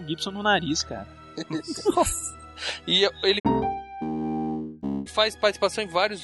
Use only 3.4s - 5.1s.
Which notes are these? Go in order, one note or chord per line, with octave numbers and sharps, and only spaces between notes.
C2 A3 A#5
G5
D#2
C#2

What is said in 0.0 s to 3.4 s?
Gibson no nariz, cara. E ele